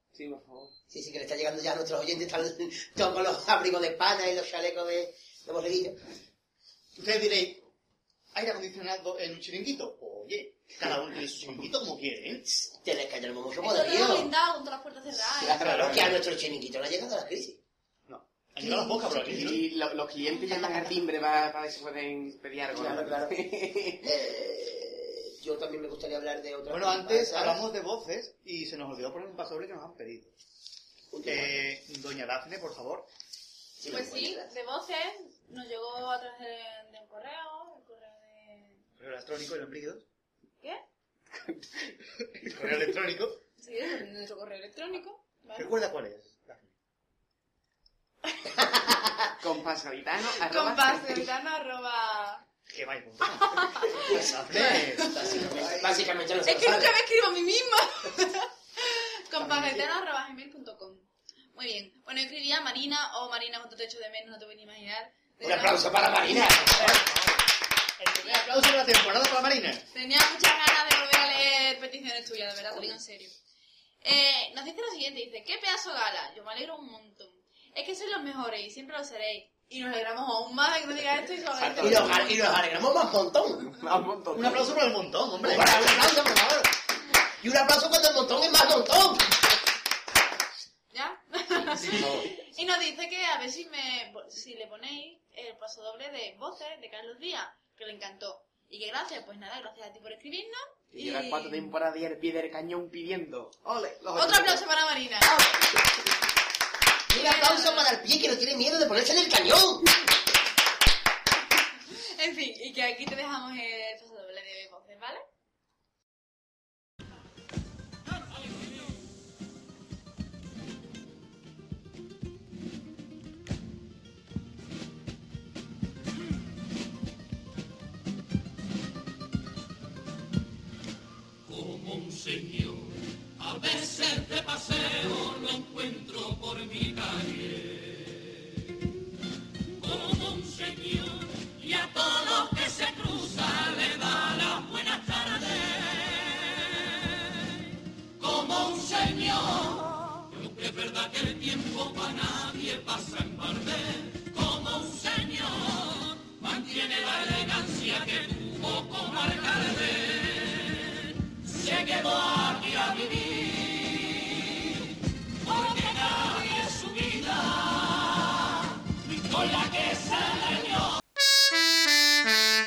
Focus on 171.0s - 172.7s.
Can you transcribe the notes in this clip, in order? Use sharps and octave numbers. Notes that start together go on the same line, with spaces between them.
C#5
E4
D4
A3